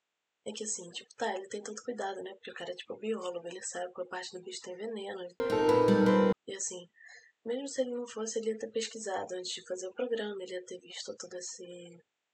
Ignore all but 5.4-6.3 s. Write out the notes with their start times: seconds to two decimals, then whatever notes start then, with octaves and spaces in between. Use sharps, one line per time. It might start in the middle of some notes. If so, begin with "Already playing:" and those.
Already playing: C4 A#4
5.50 D#4 A4
5.61 A#4
5.68 A#2 B4
5.88 G3
6.01 A#4
6.06 C4 B4